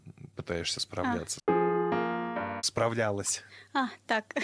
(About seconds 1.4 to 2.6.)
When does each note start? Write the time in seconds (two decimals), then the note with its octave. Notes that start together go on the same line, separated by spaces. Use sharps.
1.48 F3 G#4
1.92 A#3
2.36 G2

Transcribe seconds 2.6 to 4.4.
А. Справлялась? А, так,